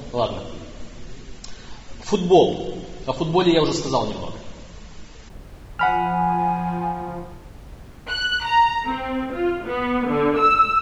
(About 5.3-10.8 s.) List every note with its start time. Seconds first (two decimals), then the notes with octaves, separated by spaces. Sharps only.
5.79 F3 F#5 G#5 B5 F6
8.09 F#6
8.45 A#5
8.87 C4
9.34 F4
9.66 B3
10.09 D3
10.38 E6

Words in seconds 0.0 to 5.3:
ладно. Футбол. О футболе я уже сказал немного